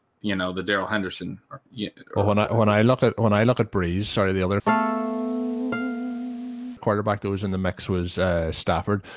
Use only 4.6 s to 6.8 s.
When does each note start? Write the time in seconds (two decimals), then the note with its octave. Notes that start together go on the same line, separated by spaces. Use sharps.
4.66 A3 B3 A4 F5
5.72 F5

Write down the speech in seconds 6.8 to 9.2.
quarterback that was in the mix was uh, Stafford.